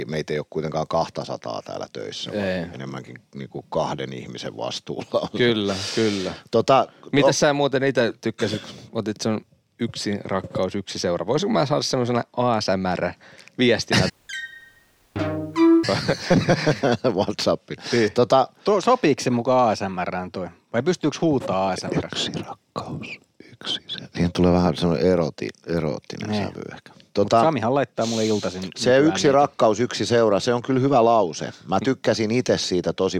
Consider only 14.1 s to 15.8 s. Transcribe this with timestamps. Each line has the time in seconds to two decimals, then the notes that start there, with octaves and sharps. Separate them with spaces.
14.29 G6 A#6
15.16 G2 D#3
15.56 E4 B5 D6